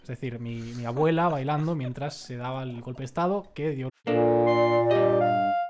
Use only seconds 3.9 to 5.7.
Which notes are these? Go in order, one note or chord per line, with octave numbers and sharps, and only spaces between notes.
A#2 A#3 D4 A4
D5 C6
G2 G4 D#5
F5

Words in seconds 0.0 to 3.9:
Es decir, mi, mi abuela bailando mientras se daba el golpe de estado que dio